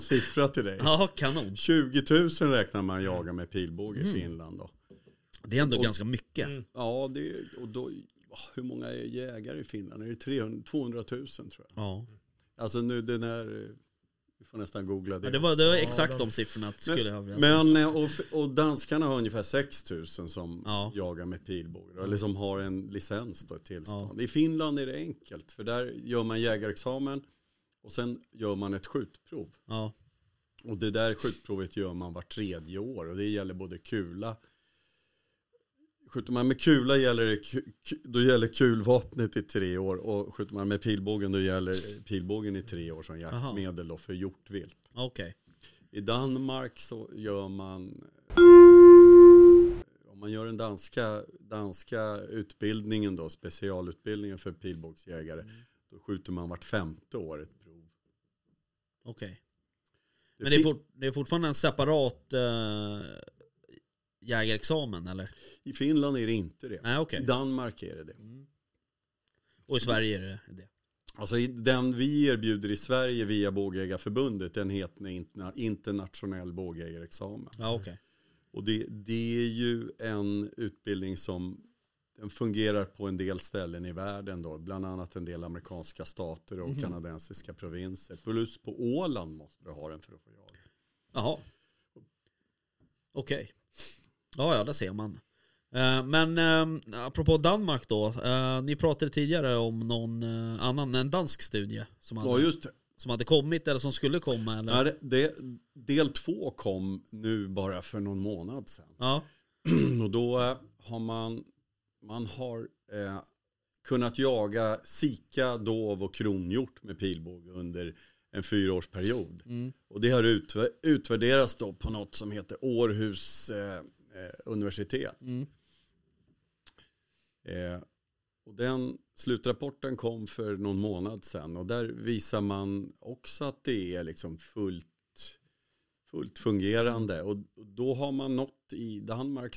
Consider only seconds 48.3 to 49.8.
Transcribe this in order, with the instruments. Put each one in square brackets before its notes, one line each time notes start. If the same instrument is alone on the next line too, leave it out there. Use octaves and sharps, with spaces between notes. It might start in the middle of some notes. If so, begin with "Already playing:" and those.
[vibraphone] F4